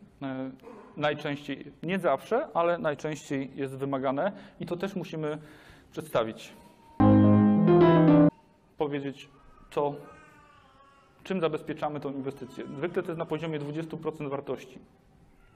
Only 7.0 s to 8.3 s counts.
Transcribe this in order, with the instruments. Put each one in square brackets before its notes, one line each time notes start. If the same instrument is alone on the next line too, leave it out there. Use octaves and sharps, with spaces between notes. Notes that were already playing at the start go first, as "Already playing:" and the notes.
Already playing: [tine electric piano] G#2 [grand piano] C4
[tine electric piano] G#3
E3
[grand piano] F4
E4
[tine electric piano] E3
[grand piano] D#4
D4